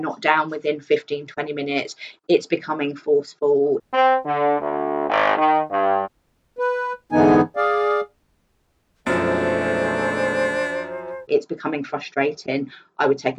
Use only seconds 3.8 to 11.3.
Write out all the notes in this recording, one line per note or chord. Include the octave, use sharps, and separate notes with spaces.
C4
D3
D2
G#1
D#3
G2
B4
G#2 D3 E3 B3 D#4 G#5
G#4 D5 F5
B1 F#2 F3 G#3 A3 D4 C5